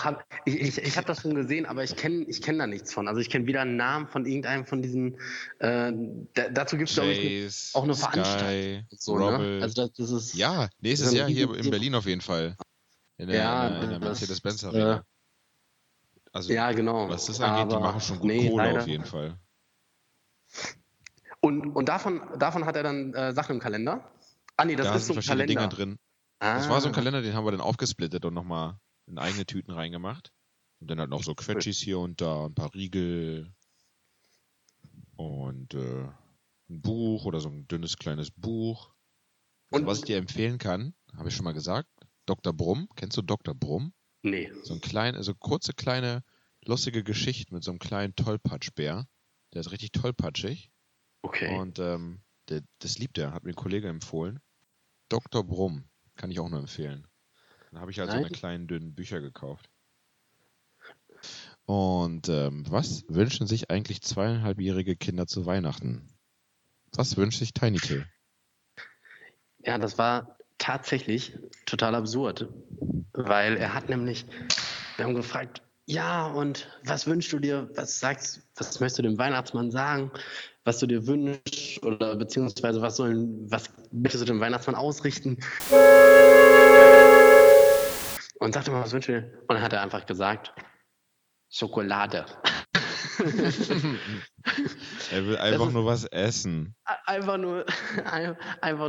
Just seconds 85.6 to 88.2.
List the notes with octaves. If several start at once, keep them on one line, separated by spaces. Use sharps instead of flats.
C4 G#4 A4 C5 C#5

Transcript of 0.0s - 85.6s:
hab, ich, ich, ich habe das schon gesehen, aber ich kenne ich kenn da nichts von. Also ich kenne weder einen Namen von irgendeinem von diesen. Äh, da, dazu gibt es, glaube ich, auch eine Sky, Veranstaltung. So, ne? Also das, das ist. Ja, nächstes Jahr hier in Berlin auf jeden Fall. In der, Ja, in der, in der das, Mercedes-Benz äh, Arena. Also, ja, genau. was das angeht, die Aber machen schon gut nee, Kohle leider. auf jeden Fall. Und, und davon, davon hat er dann äh, Sachen im Kalender? Ah, nee, das da ist so ein verschiedene Kalender. Dinger drin. Ah, Das war so ein Kalender, den haben wir dann aufgesplittet und nochmal in eigene Tüten reingemacht. Und dann halt noch so Quetschis hier und da, ein paar Riegel und äh, ein Buch oder so ein dünnes kleines Buch. Und Und- was ich dir empfehlen kann, habe ich schon mal gesagt, Dr. Brumm. Kennst du Dr. Brumm? Nee. So ein klein, so kurze kleine lustige Geschichten mit so einem kleinen Tollpatschbär. Der ist richtig tollpatschig. Okay. Und ähm, der, das liebt er, hat mir ein Kollege empfohlen. Dr. Brumm, kann ich auch nur empfehlen. Dann habe ich halt so Nein. eine kleinen, dünnen Bücher gekauft. Und ähm, was wünschen sich eigentlich zweieinhalbjährige Kinder zu Weihnachten? Was wünscht sich Tiny Till? Ja, das war tatsächlich total absurd, weil er hat nämlich, wir haben gefragt, ja, und was wünschst du dir, was sagst, was möchtest du dem Weihnachtsmann sagen, was du dir wünschst oder beziehungsweise was sollen, was möchtest du dem Weihnachtsmann ausrichten